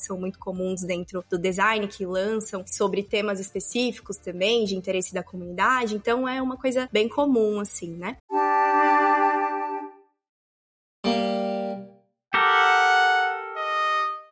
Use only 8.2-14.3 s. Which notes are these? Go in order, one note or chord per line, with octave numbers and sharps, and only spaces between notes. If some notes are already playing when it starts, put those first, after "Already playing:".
D4 G4 A5
G3 A#3
G4 A4 A#4 F#5
D#5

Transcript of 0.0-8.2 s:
Que são muito comuns dentro do design, que lançam sobre temas específicos também, de interesse da comunidade. Então é uma coisa bem comum, assim, né?